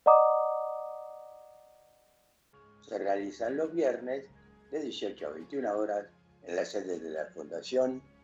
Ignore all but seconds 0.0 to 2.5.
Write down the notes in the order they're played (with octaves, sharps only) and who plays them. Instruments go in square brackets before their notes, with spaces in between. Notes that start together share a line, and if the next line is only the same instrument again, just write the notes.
[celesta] D5 D#5 F#5 A#5 D6 D#6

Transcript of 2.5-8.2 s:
se realizan los viernes de 18 a 21 horas en la sede de la Fundación